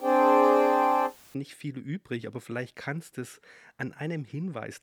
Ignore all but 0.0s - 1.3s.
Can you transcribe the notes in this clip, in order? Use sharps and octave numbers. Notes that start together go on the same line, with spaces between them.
C4 D4 G#4 C5 D5 G5